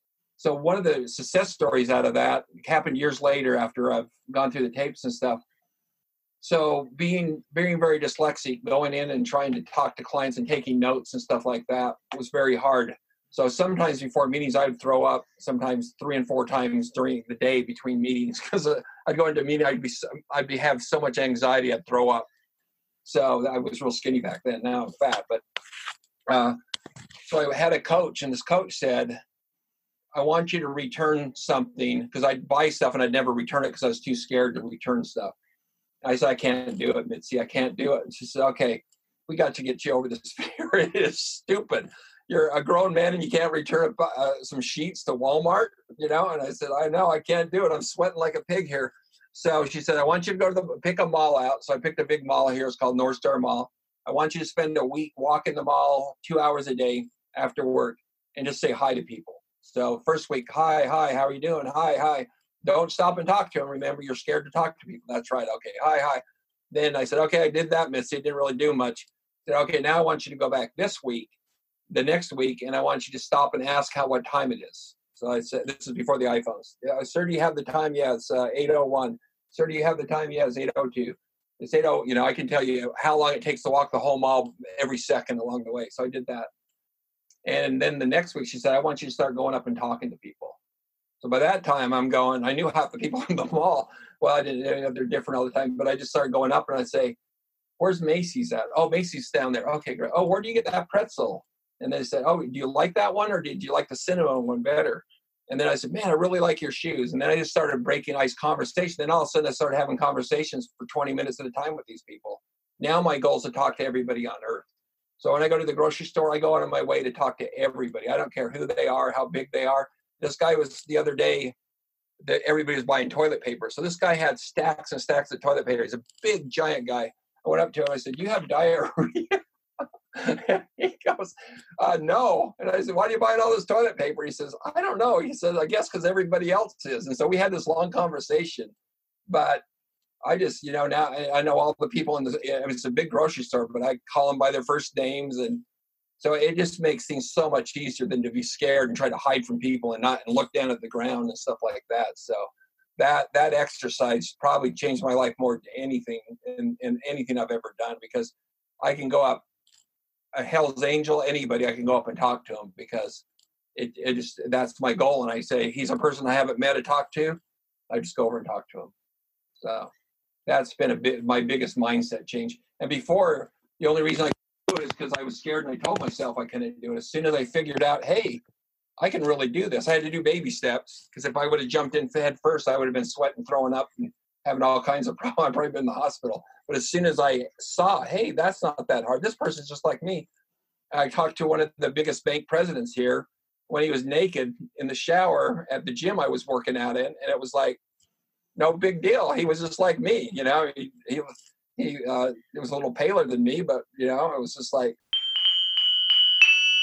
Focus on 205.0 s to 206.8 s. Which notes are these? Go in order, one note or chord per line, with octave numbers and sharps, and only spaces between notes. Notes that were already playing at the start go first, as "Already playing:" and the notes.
G7
F#7
G7
F#7
F#7
E7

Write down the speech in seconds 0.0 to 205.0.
So one of the success stories out of that happened years later after I've gone through the tapes and stuff. So being being very dyslexic, going in and trying to talk to clients and taking notes and stuff like that was very hard. So sometimes before meetings, I'd throw up. Sometimes three and four times during the day between meetings because uh, I'd go into a meeting, I'd be I'd be have so much anxiety, I'd throw up. So I was real skinny back then. Now I'm fat, but uh, so I had a coach, and this coach said, "I want you to return something because I'd buy stuff and I'd never return it because I was too scared to return stuff." I said, "I can't do it, Mitzi. I can't do it." And she said, "Okay, we got to get you over this fear. it is stupid." you're a grown man and you can't return uh, some sheets to Walmart, you know? And I said, I know, I can't do it. I'm sweating like a pig here. So she said, I want you to go to the pick a mall out. So I picked a big mall here. It's called North Star Mall. I want you to spend a week walking the mall two hours a day after work and just say hi to people. So first week, hi, hi, how are you doing? Hi, hi. Don't stop and talk to them. Remember, you're scared to talk to people. That's right. Okay, hi, hi. Then I said, okay, I did that, Missy. It didn't really do much. I said, okay, now I want you to go back this week the next week and I want you to stop and ask how what time it is. So I said, this is before the iPhones. Yeah, sir, do you have the time? Yeah, it's uh, 801. Sir, do you have the time? Yeah, it's 802. It's 80, you know, I can tell you how long it takes to walk the whole mall every second along the way. So I did that. And then the next week she said, I want you to start going up and talking to people. So by that time I'm going, I knew half the people in the mall. Well, I didn't, know, they're different all the time, but I just started going up and I say, where's Macy's at? Oh, Macy's down there. Okay, great. Oh, where do you get that pretzel? And they said, "Oh, do you like that one, or did you like the cinnamon one better?" And then I said, "Man, I really like your shoes." And then I just started breaking ice conversation. Then all of a sudden, I started having conversations for 20 minutes at a time with these people. Now my goal is to talk to everybody on earth. So when I go to the grocery store, I go out of my way to talk to everybody. I don't care who they are, how big they are. This guy was the other day that everybody was buying toilet paper. So this guy had stacks and stacks of toilet paper. He's a big, giant guy. I went up to him. I said, "You have diarrhea." he goes, uh, no. And I said, why are you buying all this toilet paper? He says, I don't know. He says, I guess because everybody else is. And so we had this long conversation. But I just, you know, now I know all the people in the, it's a big grocery store, but I call them by their first names. And so it just makes things so much easier than to be scared and try to hide from people and not and look down at the ground and stuff like that. So that, that exercise probably changed my life more than anything and, and anything I've ever done because I can go up a Hell's Angel, anybody, I can go up and talk to him because it, it just that's my goal. And I say he's a person I haven't met or talked to. I just go over and talk to him. So that's been a bit my biggest mindset change. And before, the only reason I do it is because I was scared and I told myself I couldn't do it. As soon as I figured out, hey, I can really do this, I had to do baby steps because if I would have jumped in head first, I would have been sweating, throwing up, and having all kinds of problems. I've probably been in the hospital. But as soon as I saw, hey, that's not that hard. This person's just like me. I talked to one of the biggest bank presidents here when he was naked in the shower at the gym I was working out in, and it was like no big deal. He was just like me, you know. He he, he uh, was a little paler than me, but you know, it was just like,